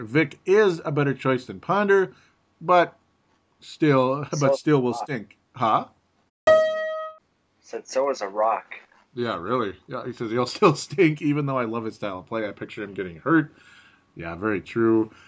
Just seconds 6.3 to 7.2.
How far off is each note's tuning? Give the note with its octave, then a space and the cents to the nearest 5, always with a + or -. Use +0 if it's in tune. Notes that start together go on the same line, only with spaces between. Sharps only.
D#5 +25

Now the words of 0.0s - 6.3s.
Vick is a better choice than Ponder, but still, So but still will Rock. stink. Huh?